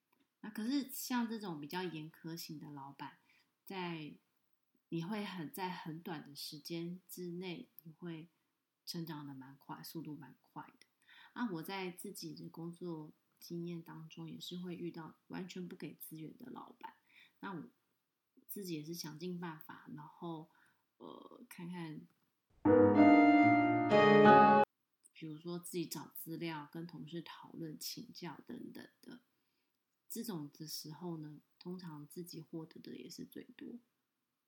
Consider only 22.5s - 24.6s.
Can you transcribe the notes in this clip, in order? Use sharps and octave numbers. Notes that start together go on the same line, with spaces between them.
G#2 B3 A#4
D4 D#4 F5
A#2
D3 G#3 F#4 G#4 D#5
G#3 C#4 F#4 G#5 D#6 F#6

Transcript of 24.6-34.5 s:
比如说自己找资料、跟同事讨论、请教等等的，这种的时候呢，通常自己获得的也是最多。